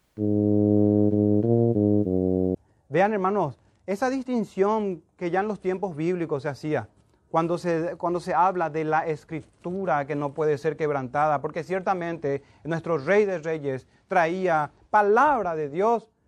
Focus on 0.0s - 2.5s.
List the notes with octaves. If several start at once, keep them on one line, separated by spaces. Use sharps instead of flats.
G#2
G#2
A#2
G#2
F#2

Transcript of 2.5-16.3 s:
Vean, hermanos, esa distinción que ya en los tiempos bíblicos se hacía, cuando se, cuando se habla de la escritura que no puede ser quebrantada, porque ciertamente nuestro rey de reyes traía palabra de Dios